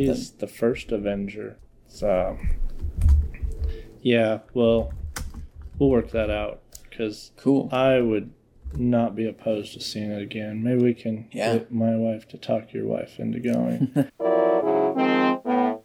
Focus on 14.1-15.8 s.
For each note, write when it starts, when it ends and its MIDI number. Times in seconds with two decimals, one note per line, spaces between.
14.20 14.58 41
14.20 14.58 53
14.20 14.58 54
14.20 14.58 64
14.20 14.58 70
14.20 14.58 74
14.61 14.88 44
14.61 14.88 49
14.61 14.88 54
14.61 14.88 64
14.61 14.88 68
14.96 15.30 51
14.96 15.30 53
14.96 15.30 56
14.96 15.30 60
15.46 15.69 45
15.46 15.69 59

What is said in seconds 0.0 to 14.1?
He's the first Avenger. So, yeah, well, we'll work that out because Cool. I would not be opposed to seeing it again. Maybe we can Yeah. get my wife to talk your wife into going.